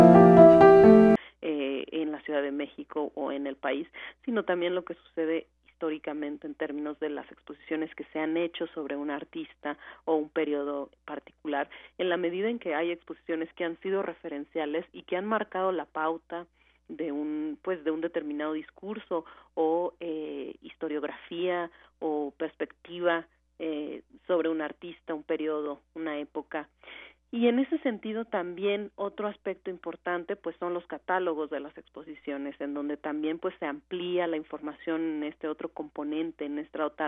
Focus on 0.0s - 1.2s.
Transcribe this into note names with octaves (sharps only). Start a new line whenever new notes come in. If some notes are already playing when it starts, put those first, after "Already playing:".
Already playing: F3 A#3 E4
G4
E4
G4
A3